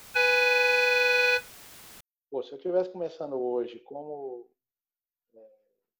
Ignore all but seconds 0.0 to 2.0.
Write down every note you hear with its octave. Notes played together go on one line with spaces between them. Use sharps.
B4 G#5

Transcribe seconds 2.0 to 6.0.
pô, se eu estivesse começando hoje como